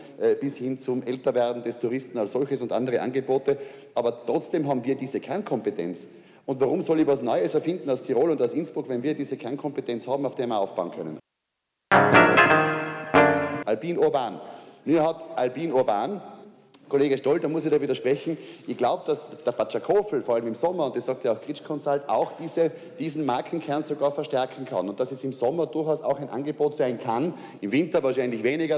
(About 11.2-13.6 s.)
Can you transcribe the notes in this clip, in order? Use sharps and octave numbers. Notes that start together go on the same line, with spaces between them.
G#2 C#3 F#3 G3
A#1 G#2 F#3 D4 A#4 E5
F4 G#4 C5 E5
D#3
F#2 D3 A#3 D4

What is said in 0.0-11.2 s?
äh, bis hin zum Älterwerden des Touristen als solches und andere Angebote. Aber trotzdem haben wir diese Kernkompetenz. Und warum soll ich was Neues erfinden aus Tirol und aus Innsbruck, wenn wir diese Kernkompetenz haben, auf der wir aufbauen können?